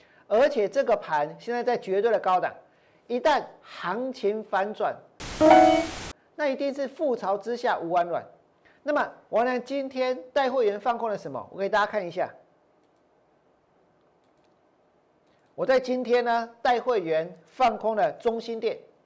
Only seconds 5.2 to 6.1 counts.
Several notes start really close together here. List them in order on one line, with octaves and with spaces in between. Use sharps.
D#4 E4 F#5